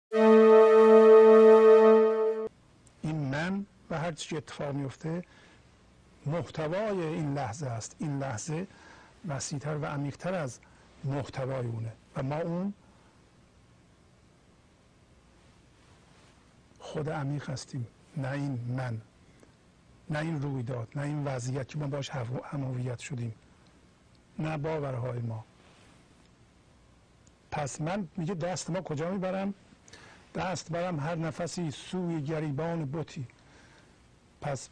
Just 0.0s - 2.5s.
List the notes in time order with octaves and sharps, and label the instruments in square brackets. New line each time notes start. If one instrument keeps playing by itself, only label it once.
[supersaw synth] A3 D#5 [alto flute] A4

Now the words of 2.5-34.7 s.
این من و هر چی که اتفاق میفته محتوای این لحظه است. این لحظه وسیعتر و عمیقتر از محتوای اونه. و ما اون خود عمیق هستیم. نه این من نه این رویداد نه این وضعیت که ما باش همویت شدیم. نه باورهای ما. پس من میگه دست ما کجا می‌برم؟ دست برم هر نفسی سوی گریبان بوتی پس